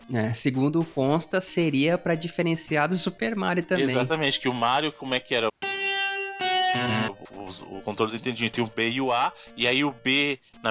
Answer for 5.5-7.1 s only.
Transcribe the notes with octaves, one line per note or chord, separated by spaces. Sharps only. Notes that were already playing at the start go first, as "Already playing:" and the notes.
G4
F#4
B2
A2